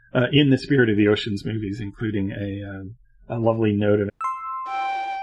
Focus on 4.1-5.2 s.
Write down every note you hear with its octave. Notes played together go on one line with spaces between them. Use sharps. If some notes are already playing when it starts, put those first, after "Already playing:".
C6 E6
G5